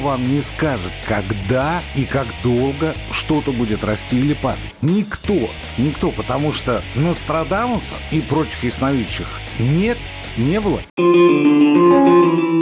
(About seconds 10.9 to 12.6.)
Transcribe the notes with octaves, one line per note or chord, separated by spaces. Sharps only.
F3
F3
D3
D3
D3
F3
C#4
F3
E3
E3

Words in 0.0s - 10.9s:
вам не скажет, когда и как долго что-то будет расти или падать. Никто. Никто, потому что Нострадамуса и прочих ясновидящих нет, не было